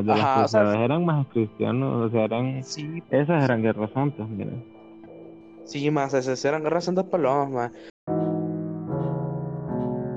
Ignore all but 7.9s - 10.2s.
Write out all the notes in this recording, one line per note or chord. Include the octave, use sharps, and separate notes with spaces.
G#2 E3 D#4 F#4
D#2 C#3 E3
C#2 B2 F#3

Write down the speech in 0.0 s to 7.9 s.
las cruzadas eran más cristianos, o sea, eran. Sí, esas eran guerras santas, mira. Sí, más, se eran guerras santas palomas, más.